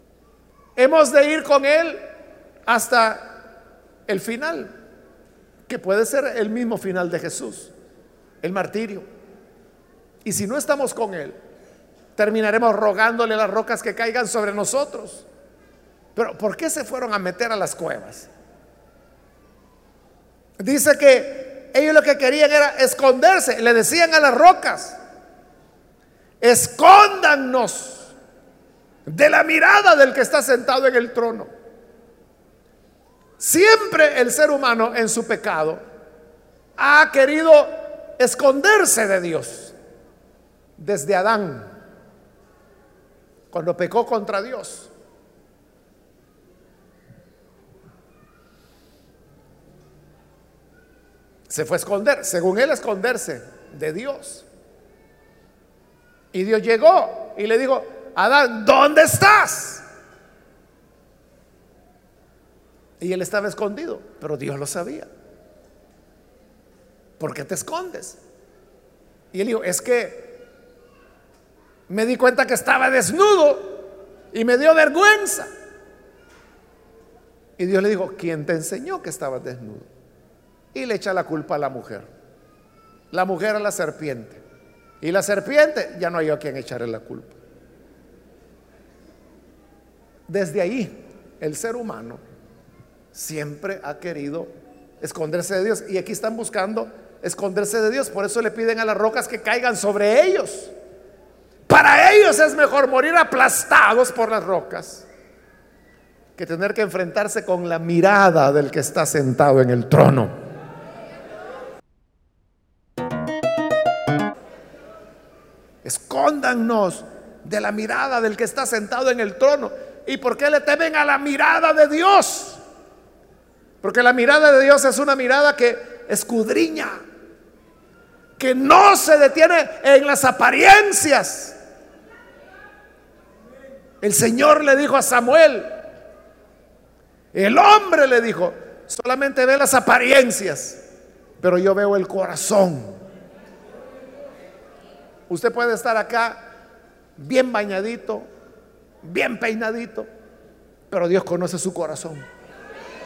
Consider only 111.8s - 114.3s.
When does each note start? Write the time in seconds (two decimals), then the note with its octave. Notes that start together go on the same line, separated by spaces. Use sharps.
112.98 E2
113.11 D#2
113.27 D#4
113.43 E5
113.57 D#4
113.70 D#5
113.86 F5
114.07 D3
114.19 G#3